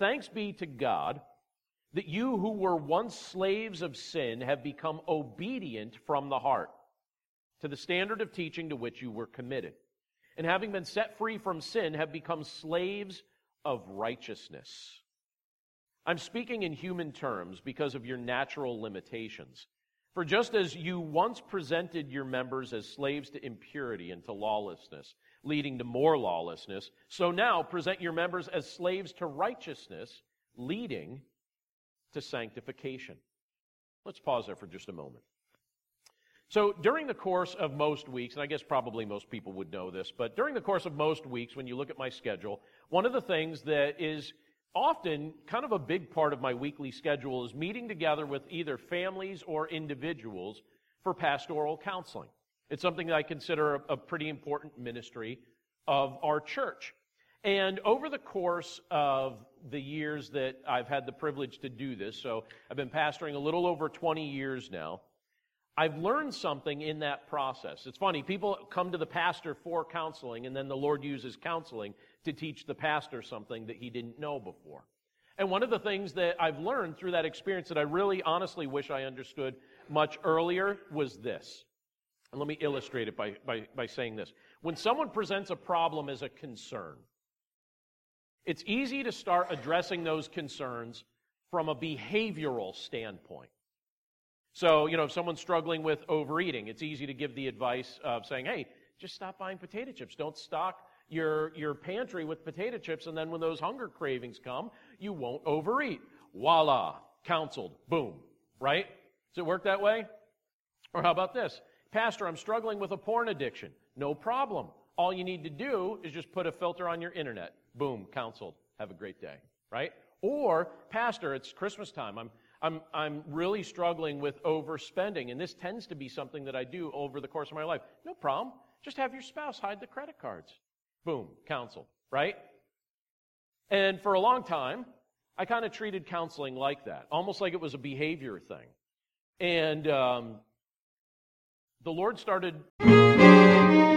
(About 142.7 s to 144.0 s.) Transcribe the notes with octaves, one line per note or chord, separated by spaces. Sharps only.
A#2 A#3 G#4
F#3 D4 G4 G#4 C5
D#4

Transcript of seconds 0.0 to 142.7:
thanks be to God that you who were once slaves of sin have become obedient from the heart to the standard of teaching to which you were committed. And having been set free from sin, have become slaves of righteousness. I'm speaking in human terms because of your natural limitations. For just as you once presented your members as slaves to impurity and to lawlessness, leading to more lawlessness, so now present your members as slaves to righteousness, leading to sanctification. Let's pause there for just a moment. So during the course of most weeks, and I guess probably most people would know this, but during the course of most weeks, when you look at my schedule, one of the things that is often kind of a big part of my weekly schedule is meeting together with either families or individuals for pastoral counseling. It's something that I consider a, a pretty important ministry of our church. And over the course of the years that I've had the privilege to do this, so I've been pastoring a little over 20 years now, I've learned something in that process. It's funny, people come to the pastor for counseling, and then the Lord uses counseling to teach the pastor something that he didn't know before. And one of the things that I've learned through that experience that I really honestly wish I understood much earlier was this. And let me illustrate it by, by, by saying this. When someone presents a problem as a concern, it's easy to start addressing those concerns from a behavioral standpoint. So, you know, if someone's struggling with overeating, it's easy to give the advice of saying, hey, just stop buying potato chips. Don't stock your, your pantry with potato chips, and then when those hunger cravings come, you won't overeat. Voila. Counseled. Boom. Right? Does it work that way? Or how about this? Pastor, I'm struggling with a porn addiction. No problem. All you need to do is just put a filter on your internet. Boom. Counseled. Have a great day. Right? Or, Pastor, it's Christmas time. I'm, I'm, I'm really struggling with overspending, and this tends to be something that I do over the course of my life. No problem. Just have your spouse hide the credit cards. Boom, counsel, right? And for a long time, I kind of treated counseling like that, almost like it was a behavior thing. And um, the Lord started